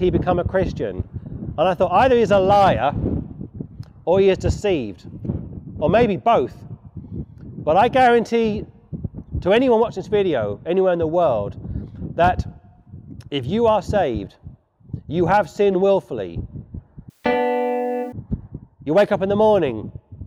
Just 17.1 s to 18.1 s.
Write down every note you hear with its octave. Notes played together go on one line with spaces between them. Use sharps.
B3 D4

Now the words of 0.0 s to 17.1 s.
he became a Christian. And I thought either he's a liar or he is deceived, or maybe both. But I guarantee to anyone watching this video, anywhere in the world, that if you are saved, you have sinned willfully.